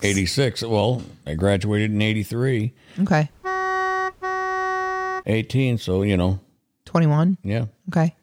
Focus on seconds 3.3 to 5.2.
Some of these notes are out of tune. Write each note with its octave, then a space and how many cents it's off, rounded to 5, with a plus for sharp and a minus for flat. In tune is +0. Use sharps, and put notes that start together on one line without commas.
F#4 +30
F#4 +25